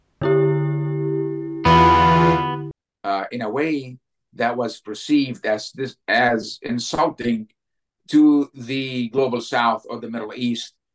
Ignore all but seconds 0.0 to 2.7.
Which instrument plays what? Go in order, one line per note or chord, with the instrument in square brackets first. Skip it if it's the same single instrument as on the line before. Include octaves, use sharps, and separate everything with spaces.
[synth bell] D3 E4 G4
[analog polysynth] E2 E3 F4 [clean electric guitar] B3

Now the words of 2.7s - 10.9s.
uh, in a way that was perceived as this as insulting to the global south or the Middle East